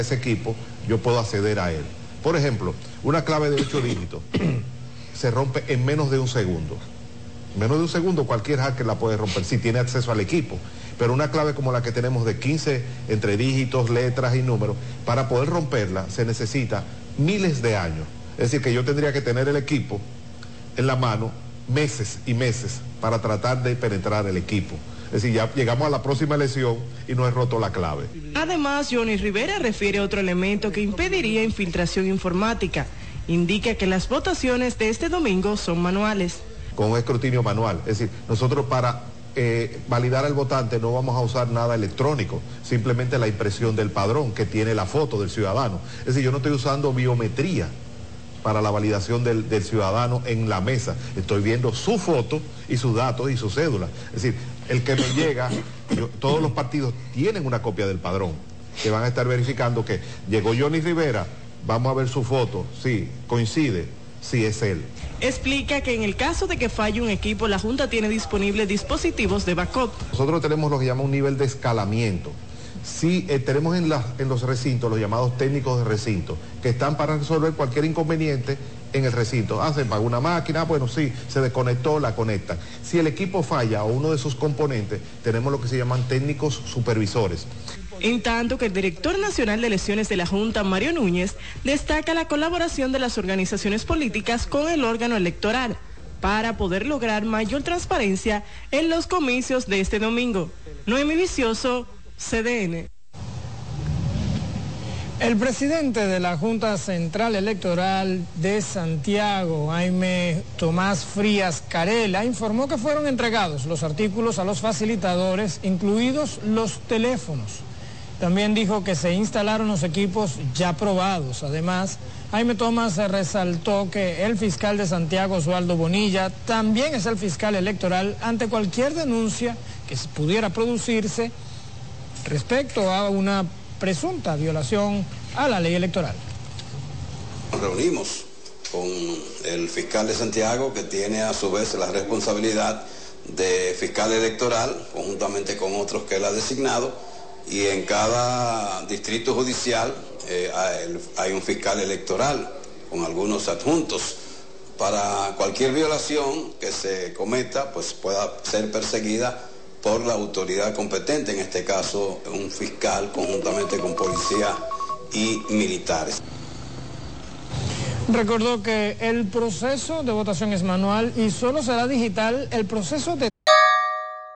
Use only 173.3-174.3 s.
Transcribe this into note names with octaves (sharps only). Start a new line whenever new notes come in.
D#5 F#5 D6 D#6 G#6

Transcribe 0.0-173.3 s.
ese equipo, yo puedo acceder a él. Por ejemplo, una clave de 8 dígitos se rompe en menos de un segundo. Menos de un segundo cualquier hacker la puede romper si tiene acceso al equipo pero una clave como la que tenemos de 15 entre dígitos, letras y números, para poder romperla se necesita miles de años. Es decir, que yo tendría que tener el equipo en la mano meses y meses para tratar de penetrar el equipo. Es decir, ya llegamos a la próxima elección y no he roto la clave. Además, Johnny Rivera refiere a otro elemento que impediría infiltración informática. Indica que las votaciones de este domingo son manuales. Con un escrutinio manual. Es decir, nosotros para eh, validar al votante no vamos a usar nada electrónico, simplemente la impresión del padrón que tiene la foto del ciudadano. Es decir, yo no estoy usando biometría para la validación del, ciudadano en la mesa. Estoy viendo su foto y sus datos y su cédula. Es decir, el que me llega, todos los partidos tienen una copia del padrón, que van a estar verificando que llegó Johnny Rivera, vamos a ver su foto, sí, coincide, sí es él explica que en el caso de que falle un equipo, la Junta tiene disponibles dispositivos de backup. Nosotros tenemos lo que llama un nivel de escalamiento. Sí, eh, tenemos en, en los recintos los llamados técnicos de recinto, que están para resolver cualquier inconveniente en el recinto. Hacen para una máquina, bueno, sí, se desconectó, la conectan. Si el equipo falla o uno de sus componentes, tenemos lo que se llaman técnicos supervisores. En tanto que el director nacional de elecciones de la Junta, Mario Núñez, destaca la colaboración de las organizaciones políticas con el órgano electoral para poder lograr mayor transparencia en los comicios de este domingo. Noemi Vicioso, CDN. El presidente de la Junta Central Electoral de Santiago, Jaime Tomás Frías Carela, informó que fueron entregados los artículos a los facilitadores, incluidos los teléfonos. También dijo que se instalaron los equipos ya probados. Además, Jaime Tomás resaltó que el fiscal de Santiago, Osvaldo Bonilla, también es el fiscal electoral ante cualquier denuncia que pudiera producirse respecto a una presunta violación a la ley electoral. Nos reunimos con el fiscal de Santiago, que tiene a su vez la responsabilidad de fiscal electoral, conjuntamente con otros que él ha designado y en cada distrito judicial eh, hay un fiscal electoral con algunos adjuntos para cualquier violación que se cometa pues pueda ser perseguida por la autoridad competente, en este caso un fiscal conjuntamente con policía y militares. Recordó que el proceso de votación es manual y solo será digital el proceso de